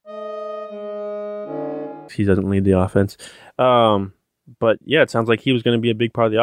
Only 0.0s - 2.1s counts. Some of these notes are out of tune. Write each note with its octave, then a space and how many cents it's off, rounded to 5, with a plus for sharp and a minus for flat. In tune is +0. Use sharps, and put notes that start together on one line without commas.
A3 -35 D#5 +0
G#3 +0 D#5 +0
D3 +35 C#4 +0 E4 +40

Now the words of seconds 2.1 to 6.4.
He doesn't lead the offense. Um, but yeah, it sounds like he was going to be a big part of the